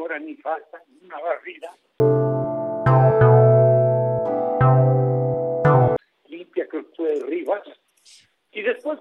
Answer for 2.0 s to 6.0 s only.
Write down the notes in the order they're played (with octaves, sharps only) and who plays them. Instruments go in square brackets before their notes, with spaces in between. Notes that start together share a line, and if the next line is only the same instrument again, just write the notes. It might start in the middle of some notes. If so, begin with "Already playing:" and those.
Already playing: [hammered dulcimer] A2 F3 A3 D4 [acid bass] C3
[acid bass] C3 [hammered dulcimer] E3 A3 E4 A4
[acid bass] B2
[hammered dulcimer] E3 B3 D4 G4
[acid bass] C3
[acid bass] D3 [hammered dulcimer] E3 B3 E4 A4
[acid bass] C3
B2